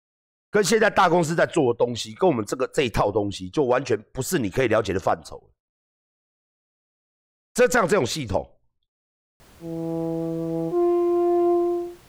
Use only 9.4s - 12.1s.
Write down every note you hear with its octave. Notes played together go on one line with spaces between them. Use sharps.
E3
F4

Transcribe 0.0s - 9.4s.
跟现在大公司在做的东西，跟我们这个这一套东西，就完全不是你可以了解的范畴这这样这种系统，